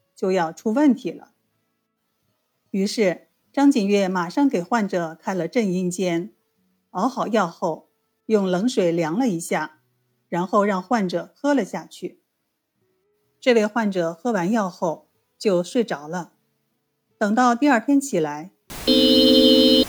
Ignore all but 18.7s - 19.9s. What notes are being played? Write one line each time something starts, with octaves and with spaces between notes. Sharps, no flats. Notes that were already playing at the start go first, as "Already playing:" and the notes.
B3 C4 D#4 A4 C5